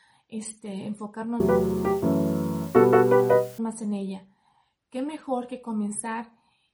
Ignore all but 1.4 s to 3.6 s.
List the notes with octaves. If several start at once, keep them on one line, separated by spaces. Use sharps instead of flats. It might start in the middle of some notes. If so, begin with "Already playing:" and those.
Already playing: E2 C3 F#3 A3
G4 B4
G4
F#2 E3 A3
B2 G3 B3 F#4 A4
F#4 A4
G4 B4
B4 D#5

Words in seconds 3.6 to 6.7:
más en ella. ¿Qué mejor que comenzar